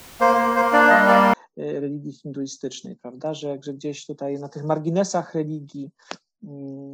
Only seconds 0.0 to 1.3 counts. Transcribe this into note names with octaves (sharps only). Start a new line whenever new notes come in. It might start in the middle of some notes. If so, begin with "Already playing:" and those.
A#3 C5
A#3
A#3 C5
D4 D5
G3 D#5
A#3 D5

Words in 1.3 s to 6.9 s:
religii hinduistycznej, prawda, że, że gdzieś tutaj na tych marginesach religii